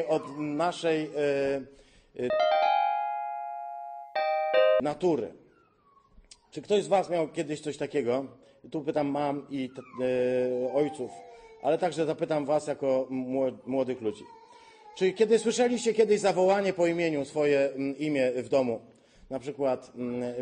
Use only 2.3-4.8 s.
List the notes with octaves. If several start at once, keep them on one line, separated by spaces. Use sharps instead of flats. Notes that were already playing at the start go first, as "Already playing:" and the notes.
Already playing: D#5
F5
G5
F5 G#5
D#5 G5
C5 D#5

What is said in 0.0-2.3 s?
od naszej e,